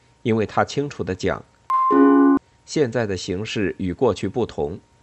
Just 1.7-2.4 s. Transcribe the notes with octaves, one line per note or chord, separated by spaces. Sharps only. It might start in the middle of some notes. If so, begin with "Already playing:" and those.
Already playing: C6
C#4 F4 G#4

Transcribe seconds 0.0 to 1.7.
因为他清楚地讲，